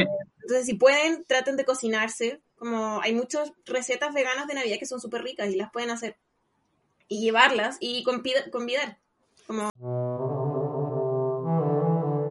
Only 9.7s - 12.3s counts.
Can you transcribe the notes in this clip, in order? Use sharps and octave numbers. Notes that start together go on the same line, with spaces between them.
B2
C3
D3
C3
D3
C3
D3
C3
D3
C3
E3
D3
E3
D3